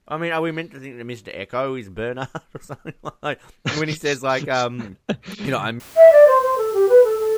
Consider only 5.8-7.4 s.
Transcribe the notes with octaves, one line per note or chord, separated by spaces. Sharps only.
E5
D5
C5
C5
A4
G4
B4
A4
A4